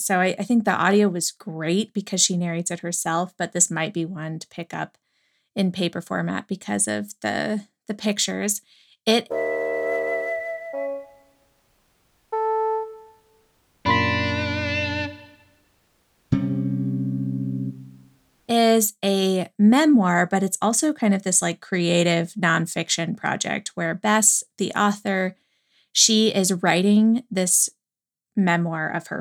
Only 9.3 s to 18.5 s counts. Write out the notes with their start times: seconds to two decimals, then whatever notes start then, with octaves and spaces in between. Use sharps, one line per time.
9.31 D#2 E5
10.73 C#4
12.33 A4
13.86 F#2 A#2 A#3 D4 B5 C6 B6
16.32 C3 G3 C#4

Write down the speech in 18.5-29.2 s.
is a memoir but it's also kind of this like creative nonfiction project where bess the author she is writing this memoir of her